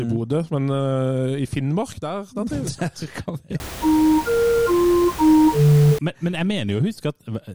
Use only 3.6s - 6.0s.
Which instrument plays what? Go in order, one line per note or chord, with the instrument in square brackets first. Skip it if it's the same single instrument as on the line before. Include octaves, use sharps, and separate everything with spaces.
[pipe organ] D#4
A#4
F4
D#4
D3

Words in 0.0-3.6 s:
i Bodø, men uh, i Finnmark, der, der trives de.